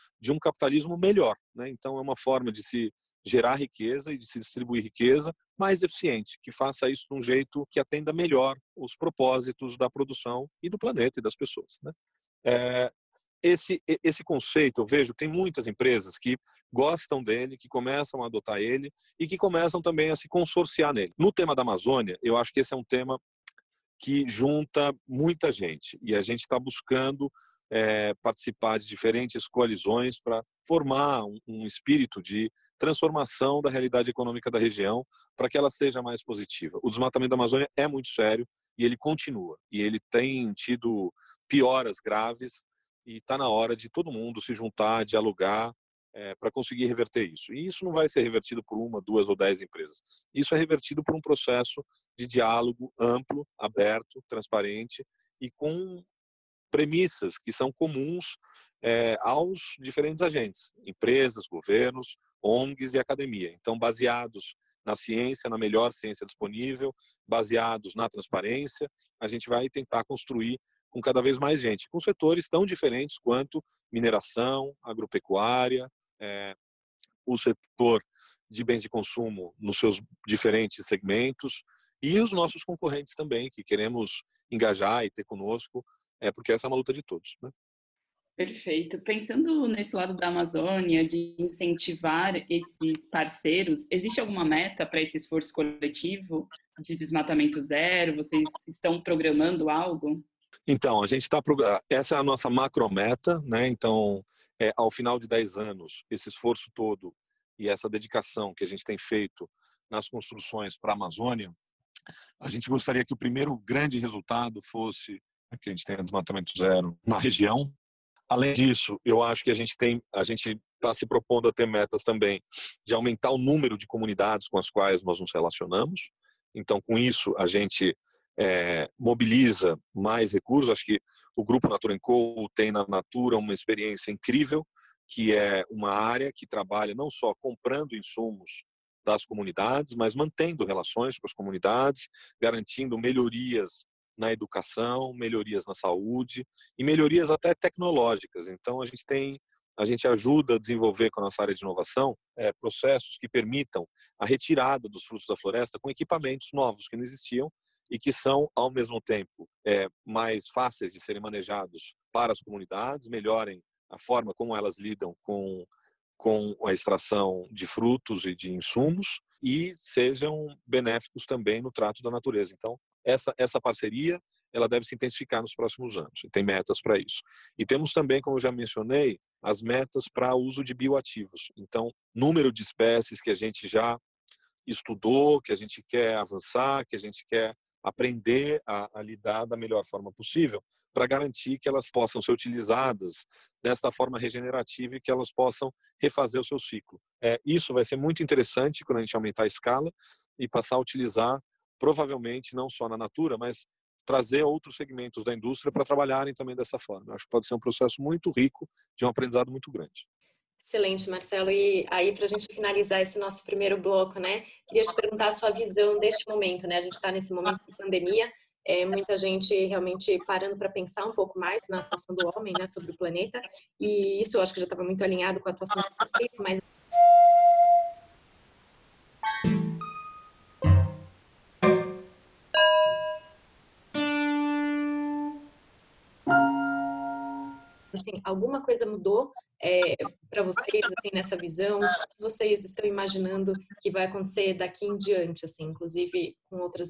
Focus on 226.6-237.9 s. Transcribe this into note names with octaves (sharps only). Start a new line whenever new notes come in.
F5
A5 C#6 G6 G#6 A#6 B6
E3 G3 A3
D#6
F#2 D#3 C5
F#3 C5 D5
D#5 B5
D4
C#3 F5 A#5 F6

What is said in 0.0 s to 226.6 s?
de um capitalismo melhor. Né? Então, é uma forma de se gerar riqueza e de se distribuir riqueza mais eficiente, que faça isso de um jeito que atenda melhor os propósitos da produção e do planeta e das pessoas. Né? É, esse, esse conceito, eu vejo, tem muitas empresas que gostam dele, que começam a adotar ele e que começam também a se consorciar nele. No tema da Amazônia, eu acho que esse é um tema que junta muita gente e a gente está buscando é, participar de diferentes coalizões para formar um, um, espírito de transformação da realidade econômica da região para que ela seja mais positiva. O desmatamento da Amazônia é muito sério e ele continua e ele tem tido pioras graves e está na hora de todo mundo se juntar, dialogar é, para conseguir reverter isso. E isso não vai ser revertido por uma, duas ou dez empresas. Isso é revertido por um processo de diálogo amplo, aberto, transparente e com premissas que são comuns é, aos diferentes agentes, empresas, governos, ONGs e academia. Então, baseados na ciência, na melhor ciência disponível, baseados na transparência, a gente vai tentar construir com cada vez mais gente, com setores tão diferentes quanto mineração, agropecuária, é, o setor de bens de consumo nos seus diferentes segmentos e os nossos concorrentes também, que queremos engajar e ter conosco, é porque essa é uma luta de todos. Né? Perfeito. Pensando nesse lado da Amazônia, de incentivar esses parceiros, existe alguma meta para esse esforço coletivo de desmatamento zero? Vocês estão programando algo? Então, a gente está. Essa é a nossa macrometa, né? Então, é, ao final de 10 anos, esse esforço todo e essa dedicação que a gente tem feito nas construções para a Amazônia, a gente gostaria que o primeiro grande resultado fosse que a gente tenha desmatamento zero na região. Além disso, eu acho que a gente tem, a gente está se propondo a ter metas também de aumentar o número de comunidades com as quais nós nos relacionamos. Então, com isso, a gente é, mobiliza mais recursos. Acho que o Grupo Natura Co tem na Natura uma experiência incrível, que é uma área que trabalha não só comprando insumos das comunidades, mas mantendo relações com as comunidades, garantindo melhorias na educação, melhorias na saúde e melhorias até tecnológicas. Então a gente tem a gente ajuda a desenvolver com a nossa área de inovação é, processos que permitam a retirada dos frutos da floresta com equipamentos novos que não existiam e que são, ao mesmo tempo, é, mais fáceis de serem manejados para as comunidades, melhorem a forma como elas lidam com, com a extração de frutos e de insumos e sejam benéficos também no trato da natureza. Então, essa, essa parceria ela deve se intensificar nos próximos anos, e tem metas para isso. E temos também, como eu já mencionei, as metas para uso de bioativos. Então, número de espécies que a gente já estudou, que a gente quer avançar, que a gente quer aprender a, a, lidar da melhor forma possível para garantir que elas possam ser utilizadas desta forma regenerativa e que elas possam refazer o seu ciclo. É, isso vai ser muito interessante quando a gente aumentar a escala e passar a utilizar, provavelmente, não só na natura, mas trazer outros segmentos da indústria para trabalharem também dessa forma. acho que pode ser um processo muito rico, de um aprendizado muito grande. Excelente, Marcelo. E aí, para a gente finalizar esse nosso primeiro bloco, né? Queria te perguntar a sua visão deste momento, né? A gente está nesse momento de pandemia é, muita gente realmente parando para pensar um pouco mais na atuação do homem, né, sobre o planeta, e isso eu acho que já estava muito alinhado com a atuação de vocês, mas